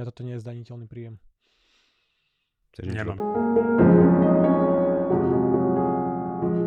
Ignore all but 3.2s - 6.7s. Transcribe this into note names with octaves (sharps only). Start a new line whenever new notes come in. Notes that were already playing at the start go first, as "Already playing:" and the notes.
Already playing: F#3 G#3 G#4
A#3 A#4
A#3 A#4
F#1 F2 C#3 F3 G#3 C4 C5
C#4 C#5
D#4 D#5
C#4 C#5
F2 C3 F3 F#3 G#3 F#4
G#3 G#4
F#3 F#4
G#3 G#4
F3 G#3